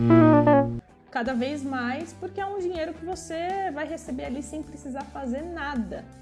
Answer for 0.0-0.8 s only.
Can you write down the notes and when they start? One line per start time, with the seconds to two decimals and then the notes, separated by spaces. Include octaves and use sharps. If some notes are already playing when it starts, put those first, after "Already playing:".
Already playing: A#2
0.10 E4
0.21 D#4
0.33 D4
0.47 D4
0.53 C#4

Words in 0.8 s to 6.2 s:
cada vez mais, porque é um dinheiro que você vai receber ali sem precisar fazer nada,